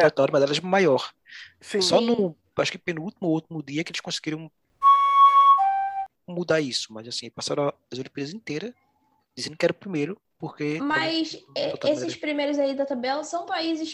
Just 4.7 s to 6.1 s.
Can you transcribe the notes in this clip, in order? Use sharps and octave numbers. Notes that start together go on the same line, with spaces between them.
C#6
G5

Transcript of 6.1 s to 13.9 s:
mudar isso, mas assim, passaram as Olimpíadas inteiras dizendo que era o primeiro, porque Mas é, esses primeiros aí da tabela são países